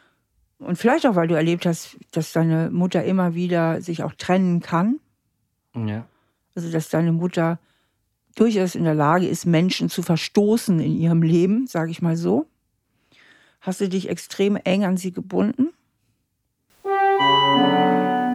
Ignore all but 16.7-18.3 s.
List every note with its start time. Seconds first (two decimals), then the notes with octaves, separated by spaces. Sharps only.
16.85 G4
17.19 C#3 B5
17.55 D3 F#3 B3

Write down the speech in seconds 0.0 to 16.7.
Und vielleicht auch, weil du erlebt hast, dass deine Mutter immer wieder sich auch trennen kann. Ja. Also, dass deine Mutter durchaus in der Lage ist, Menschen zu verstoßen in ihrem Leben, sage ich mal so. Hast du dich extrem eng an sie gebunden